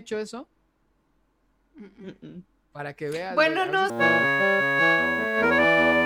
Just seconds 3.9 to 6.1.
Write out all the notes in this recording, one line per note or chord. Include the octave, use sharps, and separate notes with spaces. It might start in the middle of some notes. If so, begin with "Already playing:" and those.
Already playing: A#2
E3 C#5
C#3
G3
C#3
E3
E2
A3
E2 A#4
C#5
E3 D5
E2